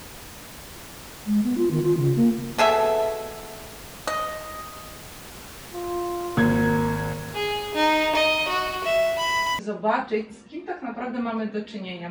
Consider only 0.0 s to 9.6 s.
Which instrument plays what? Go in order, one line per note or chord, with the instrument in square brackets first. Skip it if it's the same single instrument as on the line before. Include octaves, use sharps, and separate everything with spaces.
[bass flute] G#3
B3
F4
D#3
F4
C#3
A#3
[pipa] B2 G#4 A4 E5
D#5
[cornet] F4
[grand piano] G#1 G#6 [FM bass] A#3 [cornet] A#4
[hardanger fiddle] G#4
D#4
D#5
F#4
E5
B5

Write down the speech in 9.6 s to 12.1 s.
zobaczyć, z kim tak naprawdę mamy do czynienia,